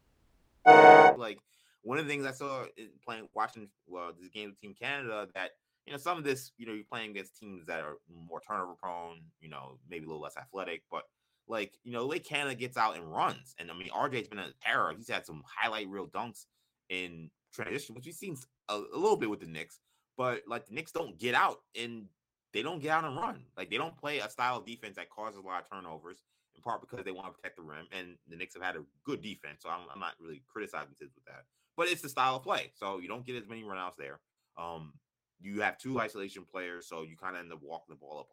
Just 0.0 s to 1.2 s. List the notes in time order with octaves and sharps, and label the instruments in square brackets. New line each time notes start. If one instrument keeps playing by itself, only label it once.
[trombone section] C#2 A2 D#3 [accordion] F#5